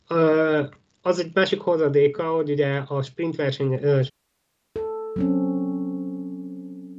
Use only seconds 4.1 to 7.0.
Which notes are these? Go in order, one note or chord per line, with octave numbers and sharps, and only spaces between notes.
A4
F#3 C4 C#4